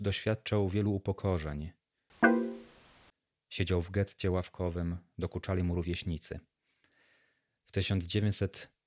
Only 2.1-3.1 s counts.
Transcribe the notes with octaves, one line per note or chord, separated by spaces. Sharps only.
A#3 E4 F4 G4 B4 C5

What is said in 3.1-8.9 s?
Siedział w getcie ławkowym, dokuczali mu rówieśnicy. W 1900